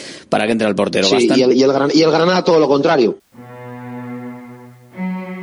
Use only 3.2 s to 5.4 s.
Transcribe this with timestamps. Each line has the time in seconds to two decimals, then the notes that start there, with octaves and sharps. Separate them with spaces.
3.36 B2
4.94 F#3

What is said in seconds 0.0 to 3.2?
para que entre al portero. Y el, y, el Gran- y el Granada todo lo contrario.